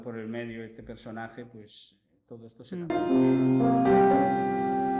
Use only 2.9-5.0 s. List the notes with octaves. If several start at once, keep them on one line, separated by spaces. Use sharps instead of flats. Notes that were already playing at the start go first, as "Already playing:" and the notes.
Already playing: D#4 F4
C3
C3
A#3
G3 G4
C#4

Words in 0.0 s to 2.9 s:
por el medio este personaje, pues todo esto se uh -huh.